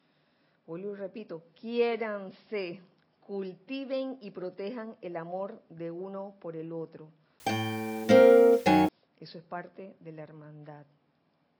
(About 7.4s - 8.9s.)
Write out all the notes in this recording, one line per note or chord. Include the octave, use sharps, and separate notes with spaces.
A2 G5
A#3 C4 A#4
F#2 D#3 F#3 C#5 G#5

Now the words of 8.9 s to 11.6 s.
Eso es parte de la hermandad.